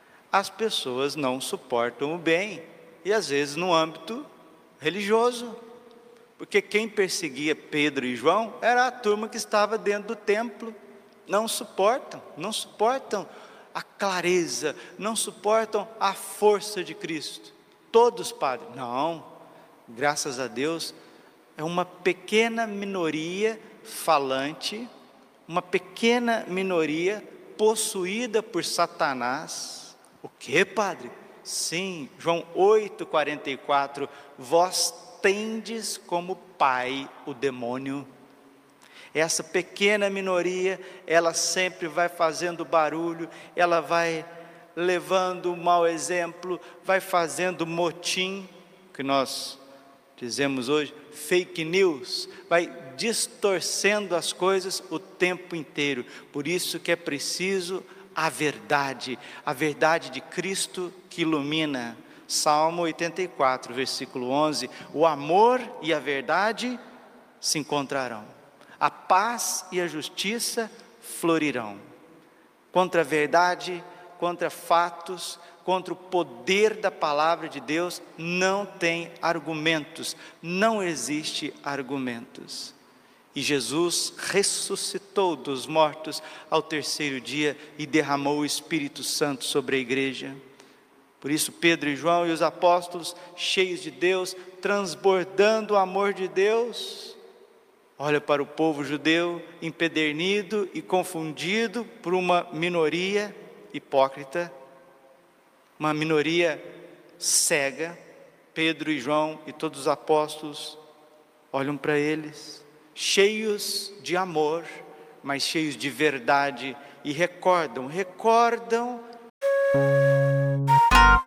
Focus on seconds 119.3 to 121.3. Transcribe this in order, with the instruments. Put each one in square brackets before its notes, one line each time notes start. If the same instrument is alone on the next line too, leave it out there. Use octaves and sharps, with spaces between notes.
[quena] C#5
[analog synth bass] C#3
[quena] A#5
[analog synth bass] G1 [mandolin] B3 A#4 [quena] C6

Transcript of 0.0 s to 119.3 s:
As pessoas não suportam o bem, e às vezes no âmbito religioso, porque quem perseguia Pedro e João era a turma que estava dentro do templo, não suportam, não suportam a clareza, não suportam a força de Cristo. Todos, Padre, não, graças a Deus, é uma pequena minoria falante, uma pequena minoria possuída por Satanás. O que, Padre? Sim, João 8,44, vós tendes como pai o demônio essa pequena minoria, ela sempre vai fazendo barulho, ela vai levando o mau exemplo, vai fazendo motim, que nós dizemos hoje, fake news, vai distorcendo as coisas o tempo inteiro. Por isso que é preciso a verdade, a verdade de Cristo que ilumina. Salmo 84, versículo 11: O amor e a verdade se encontrarão a paz e a justiça florirão. Contra a verdade, contra fatos, contra o poder da palavra de Deus, não tem argumentos, não existe argumentos. E Jesus ressuscitou dos mortos ao terceiro dia e derramou o Espírito Santo sobre a igreja. Por isso, Pedro e João e os apóstolos, cheios de Deus, transbordando o amor de Deus, olha para o povo judeu empedernido e confundido por uma minoria hipócrita, uma minoria cega. Pedro e João e todos os apóstolos olham para eles, cheios de amor, mas cheios de verdade e recordam, recordam